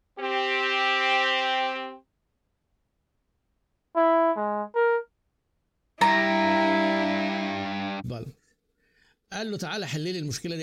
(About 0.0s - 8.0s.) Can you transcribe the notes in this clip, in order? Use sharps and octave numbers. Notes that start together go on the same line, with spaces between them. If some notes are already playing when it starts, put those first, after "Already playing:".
C4 G4
E4
G#3
A#4
G2 E4 A#5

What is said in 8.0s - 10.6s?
بالمر. قال له تعالى حل لي المشكلة دي